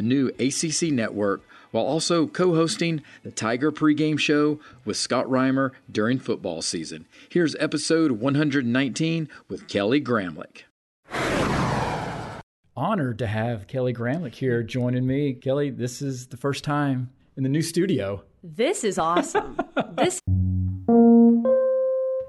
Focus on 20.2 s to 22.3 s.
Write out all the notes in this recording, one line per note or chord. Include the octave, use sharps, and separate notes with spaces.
F#2
A#3
C5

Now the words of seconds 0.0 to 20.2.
new ACC network while also co hosting the Tiger pregame show with Scott Reimer during football season. Here's episode 119 with Kelly Gramlich. Honored to have Kelly Gramlich here joining me. Kelly, this is the first time in the new studio. This is awesome. this